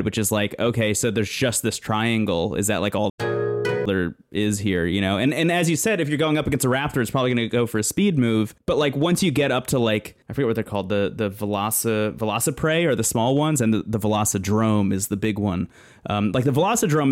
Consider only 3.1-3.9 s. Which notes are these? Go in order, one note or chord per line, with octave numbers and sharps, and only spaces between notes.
A#2 F#3 G#4
B2 F#3 B4